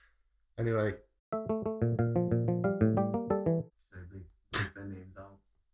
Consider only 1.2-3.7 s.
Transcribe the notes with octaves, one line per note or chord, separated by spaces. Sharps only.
A3 E5
A3
A3
A#2
A#2 F5
F3
A#2
F3
G3 F5
A2
G3 G4
A#3
G3 A4
E3